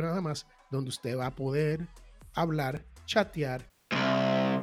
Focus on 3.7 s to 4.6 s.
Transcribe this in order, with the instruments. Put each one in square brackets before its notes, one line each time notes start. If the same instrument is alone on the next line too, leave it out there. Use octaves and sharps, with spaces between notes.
[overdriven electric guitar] C2 G#2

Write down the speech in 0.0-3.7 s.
nada más donde usted va a poder hablar, chatear,